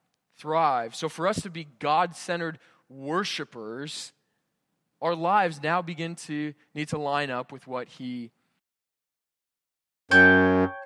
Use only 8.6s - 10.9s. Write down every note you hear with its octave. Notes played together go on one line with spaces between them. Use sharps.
F#2 C#5 G5 A5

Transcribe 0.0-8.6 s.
thrive. So, for us to be God centered worshipers, our lives now begin to need to line up with what He